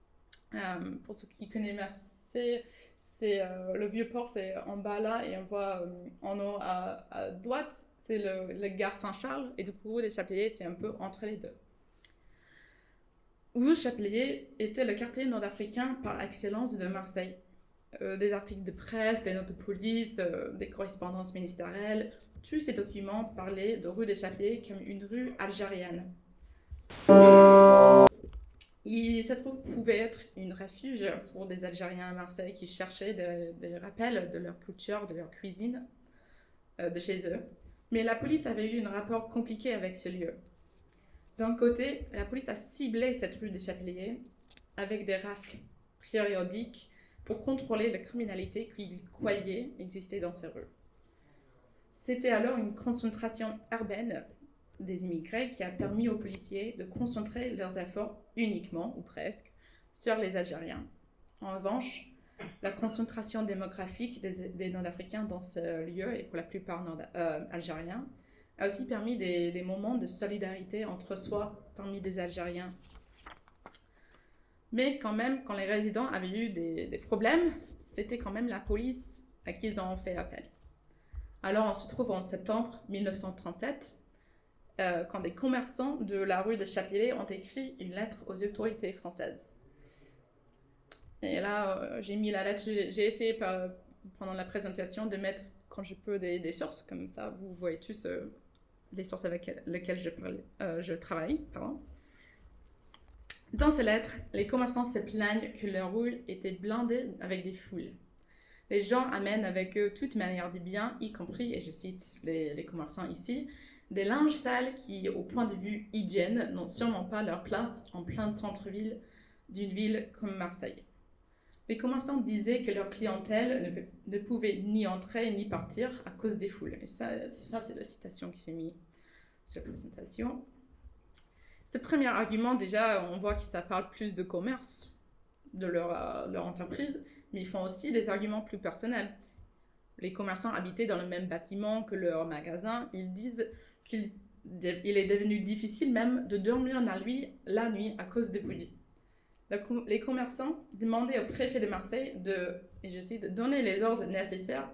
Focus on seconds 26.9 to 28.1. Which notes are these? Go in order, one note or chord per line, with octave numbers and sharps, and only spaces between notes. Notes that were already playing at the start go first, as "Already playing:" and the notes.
G3
C3